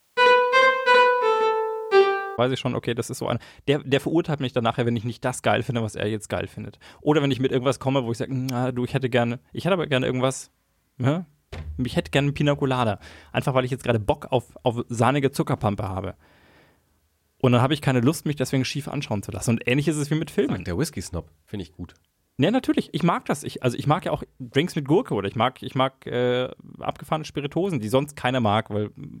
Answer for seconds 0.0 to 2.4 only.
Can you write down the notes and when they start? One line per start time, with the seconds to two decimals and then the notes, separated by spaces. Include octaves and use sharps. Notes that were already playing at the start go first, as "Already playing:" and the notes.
0.18 B4
0.53 C5
0.87 B4
1.22 A4
1.92 G4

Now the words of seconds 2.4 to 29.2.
weiß ich schon, okay, das ist so ein, der, der verurteilt mich dann nachher, wenn ich nicht das geil finde, was er jetzt geil findet. Oder wenn ich mit irgendwas komme, wo ich sage, na, du, ich hätte gerne, ich hätte aber gerne irgendwas, ja, ich hätte gerne einen Pina Colada. Einfach, weil ich jetzt gerade Bock auf, auf sahnige Zuckerpampe habe. Und dann habe ich keine Lust, mich deswegen schief anschauen zu lassen. Und ähnlich ist es wie mit Filmen. Der Whisky-Snob, finde ich gut. Ja, natürlich. Ich mag das. Ich, also ich mag ja auch Drinks mit Gurke oder ich mag, ich mag äh, abgefahrene Spiritosen, die sonst keiner mag, weil